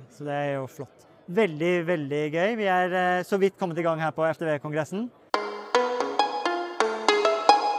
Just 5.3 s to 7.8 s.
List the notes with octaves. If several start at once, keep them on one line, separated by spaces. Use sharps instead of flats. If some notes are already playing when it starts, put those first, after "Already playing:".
G#3
B3
C#3
G#5
F4
A3
G#4
E5
G#5